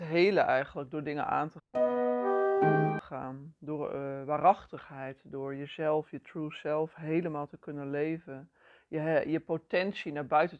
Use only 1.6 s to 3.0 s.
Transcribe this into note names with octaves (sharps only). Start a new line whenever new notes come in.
B3 D#5
G4
D#3 G#3 A3 G5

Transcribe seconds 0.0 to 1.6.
helen eigenlijk door dingen aan te